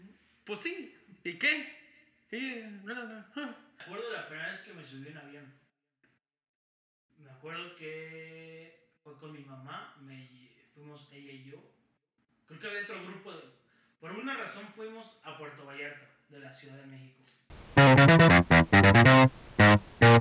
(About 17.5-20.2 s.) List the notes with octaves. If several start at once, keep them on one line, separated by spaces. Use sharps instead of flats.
C#3
C3
C#3
E3
E3
F2
E2
G2
G2
A#2
C3
G#2
A#2